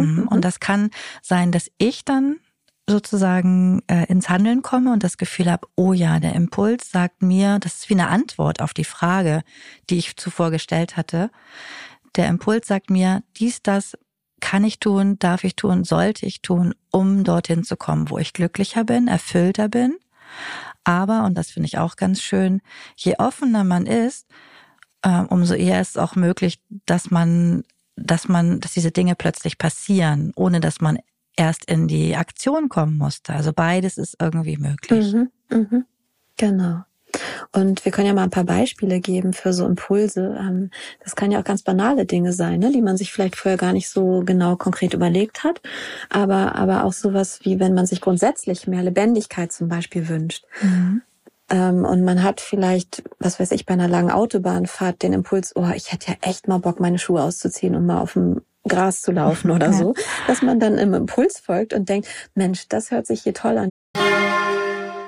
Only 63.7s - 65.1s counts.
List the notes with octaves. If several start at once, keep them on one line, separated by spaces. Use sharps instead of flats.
G3 F4